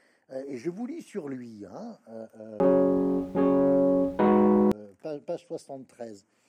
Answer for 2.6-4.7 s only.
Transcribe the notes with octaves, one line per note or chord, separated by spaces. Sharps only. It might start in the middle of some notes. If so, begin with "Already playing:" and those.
Already playing: F#3 C#4 G#4 C#5
F#3 C#4 G#4 C#5
G#3 D#4 F#4 B4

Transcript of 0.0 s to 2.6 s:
Euh, et je vous lis sur lui, hein, euh,